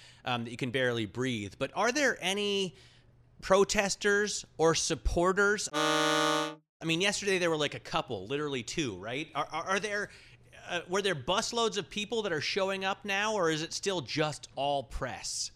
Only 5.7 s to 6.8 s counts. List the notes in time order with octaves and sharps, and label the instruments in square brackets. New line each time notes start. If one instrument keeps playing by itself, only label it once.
[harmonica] D#3 D4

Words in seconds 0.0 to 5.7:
um, that you can barely breathe. But are there any protesters or supporters?